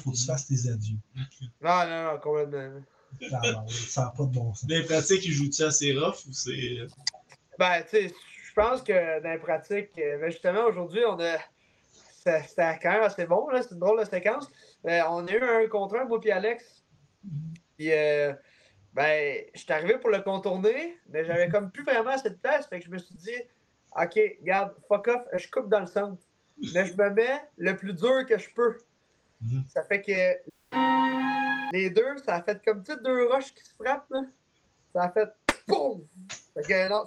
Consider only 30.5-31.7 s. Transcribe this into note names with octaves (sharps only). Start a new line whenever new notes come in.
C4 A#5
G#5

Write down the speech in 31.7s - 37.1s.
les deux, ça a fait comme sais, deux roches qui se frappent, là. Ça a fait POUM! Fait que non,